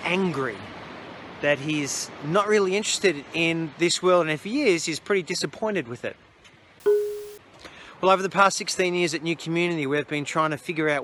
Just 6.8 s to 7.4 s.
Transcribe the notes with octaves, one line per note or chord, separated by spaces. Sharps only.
G#4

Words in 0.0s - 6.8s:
angry that he's not really interested in this world. And if he is he's pretty disappointed with it